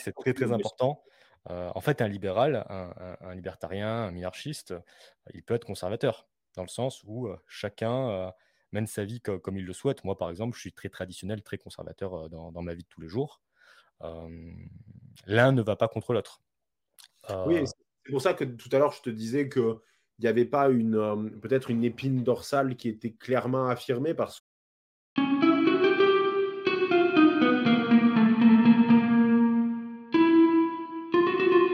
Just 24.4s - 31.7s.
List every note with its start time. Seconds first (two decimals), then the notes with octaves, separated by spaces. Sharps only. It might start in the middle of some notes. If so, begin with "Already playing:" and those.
25.18 C#4
25.42 E4
25.67 F#4
25.84 G4
26.00 G4
26.67 F#4
26.91 F4
27.17 D#4
27.42 B3
27.66 A#3
27.91 A#3
28.16 A3
28.41 A#3
28.49 A3
28.65 A#3
28.90 A#3
30.14 E4
31.14 F4
31.27 F#4
31.40 F#4
31.52 F4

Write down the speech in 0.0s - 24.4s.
que c'est très très important. Euh, en fait, un libéral, un, libertarien, un minarchiste, il peut être conservateur, dans le sens où euh, chacun euh, mène sa vie comme, il le souhaite. Moi, par exemple, je suis très traditionnel, très conservateur dans, dans, ma vie de tous les jours. L'un ne va pas contre l'autre. Oui, c'est pour ça que tout à l'heure, je te disais que il n'y avait pas une euh, peut-être une épine dorsale qui était clairement affirmée parce